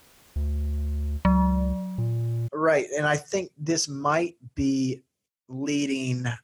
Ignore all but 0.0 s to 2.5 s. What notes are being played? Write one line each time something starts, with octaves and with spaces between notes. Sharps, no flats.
D2
C#2 F#3
A#2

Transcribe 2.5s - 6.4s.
Right. And I think this might be leading